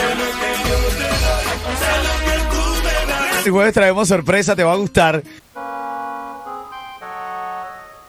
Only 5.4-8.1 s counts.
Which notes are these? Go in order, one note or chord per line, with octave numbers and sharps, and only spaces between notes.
A#3 C#4 B4
C4 G#4
G5 C6 G6
F#3 A4 C#5 D#5 F#5
D#5